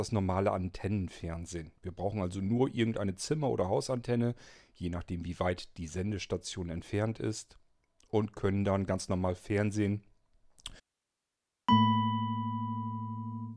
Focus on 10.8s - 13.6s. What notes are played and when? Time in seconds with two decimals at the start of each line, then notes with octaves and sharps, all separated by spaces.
11.68 A2 A3 A#3 B5